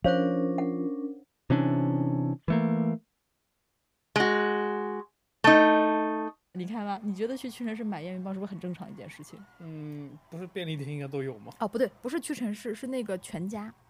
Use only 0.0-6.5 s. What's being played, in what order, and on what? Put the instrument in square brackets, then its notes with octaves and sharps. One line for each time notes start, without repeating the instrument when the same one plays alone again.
[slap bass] F3 [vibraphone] C#4 D4 A#4 [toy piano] C5 C#5 F5
[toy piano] F#5
[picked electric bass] C3 E3 C#4 D4
E3 A3 A#3
[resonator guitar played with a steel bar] G#3 F#4
A3 D#4